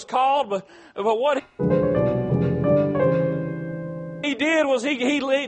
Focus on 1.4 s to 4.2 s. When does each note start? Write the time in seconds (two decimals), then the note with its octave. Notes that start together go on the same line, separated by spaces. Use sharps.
1.59 E1 D2 D3 F3 G#3 B4
1.70 C5
1.83 C#5
1.94 C2 B2 F#3 D5
2.29 F1 F2 C#3 E3 G#3
2.64 G2 D3 G3 D5
2.95 C#5
2.99 C#3 E3 C5